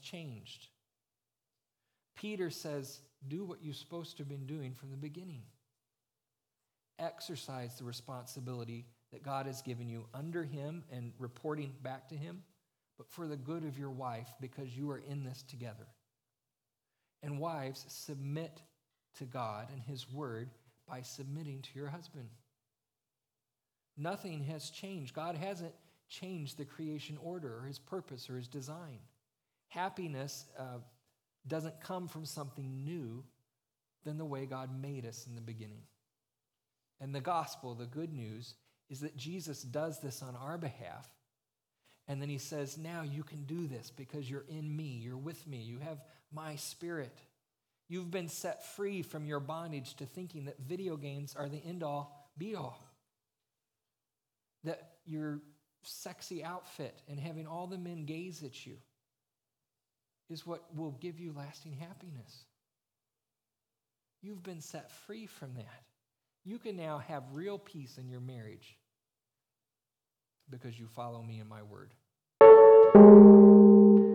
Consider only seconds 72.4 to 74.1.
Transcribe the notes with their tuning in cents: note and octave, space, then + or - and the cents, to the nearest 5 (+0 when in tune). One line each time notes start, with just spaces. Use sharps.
A4 +10 C#5 +10
G#3 +0 G4 +0 A#4 -40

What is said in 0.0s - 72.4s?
changed. Peter says, Do what you're supposed to have been doing from the beginning. Exercise the responsibility that God has given you under Him and reporting back to Him, but for the good of your wife because you are in this together. And wives, submit to God and His Word by submitting to your husband. Nothing has changed. God hasn't changed the creation order or His purpose or His design. Happiness uh, doesn't come from something new than the way God made us in the beginning. And the gospel, the good news, is that Jesus does this on our behalf. And then he says, Now you can do this because you're in me, you're with me, you have my spirit. You've been set free from your bondage to thinking that video games are the end all be all. That your sexy outfit and having all the men gaze at you is what will give you lasting happiness. You've been set free from that. You can now have real peace in your marriage because you follow me in my word